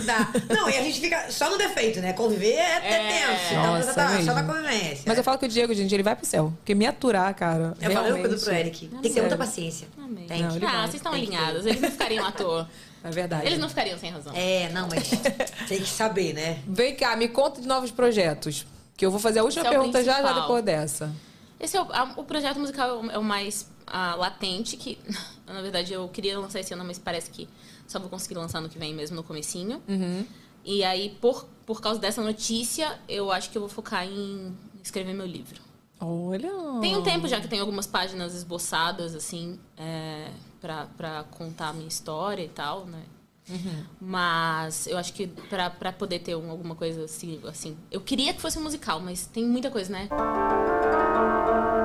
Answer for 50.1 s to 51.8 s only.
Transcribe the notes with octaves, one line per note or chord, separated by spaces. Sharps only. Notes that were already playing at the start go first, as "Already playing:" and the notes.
Already playing: D3 C5 D5 F5
A3 A4
G4
A2 G4
F4
A2 F4
D#4
F4
A3
A3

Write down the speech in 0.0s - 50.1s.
Tá. Não, e a gente fica só no defeito, né? Conviver é, é tenso. Então, Nossa, tá, é só na mesmo. convivência. Mas eu falo que o Diego, gente, ele vai pro céu. Porque me aturar, cara. Eu falei realmente. tudo pro Eric. Tem que ter muita paciência. Amém. Tem Não, que. ah, vocês estão alinhados. Eles não ficariam à toa. É verdade. Eles não ficariam sem razão. É, não, mas tem que saber, né? Vem cá, me conta de novos projetos. Que eu vou fazer a última Esse é pergunta já, já depois dessa. Esse é o, a- o projeto musical é o mais ah, latente, que na verdade eu queria lançar esse ano, mas parece que só vou conseguir lançar no que vem mesmo, no comecinho. Uhum. E aí, por, por causa dessa notícia, eu acho que eu vou focar em escrever meu livro. Olha. Tem um tempo já que tem algumas páginas esboçadas, assim, é, pra, pra contar a minha história e tal, né? Mas eu acho que pra, pra poder ter um- alguma coisa assim, assim. Eu queria que fosse um musical, mas tem muita coisa, né?